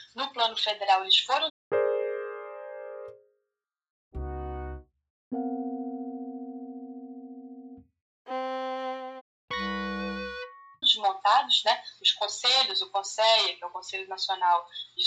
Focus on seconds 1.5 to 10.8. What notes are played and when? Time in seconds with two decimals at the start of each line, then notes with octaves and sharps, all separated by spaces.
1.72 G#4 A#4 C5 D5
4.15 C#2 B3 D#4 F#4
5.32 B3 C4 A#4 F5 F#5
8.28 C4
9.51 C2 B4 C#6 A#6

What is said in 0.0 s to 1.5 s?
no plano federal eles foram